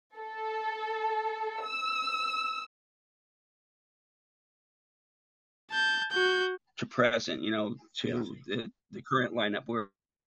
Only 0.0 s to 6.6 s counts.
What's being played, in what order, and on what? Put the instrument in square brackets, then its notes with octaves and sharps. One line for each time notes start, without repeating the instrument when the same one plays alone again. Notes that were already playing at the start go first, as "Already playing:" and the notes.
[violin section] A4
E6
[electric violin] A5 G6
F#4 G6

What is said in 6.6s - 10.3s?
to present, you know, to the, the current lineup, where